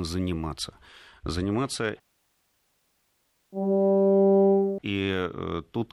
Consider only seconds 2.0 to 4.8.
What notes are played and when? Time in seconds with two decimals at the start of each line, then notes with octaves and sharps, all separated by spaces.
3.54 G3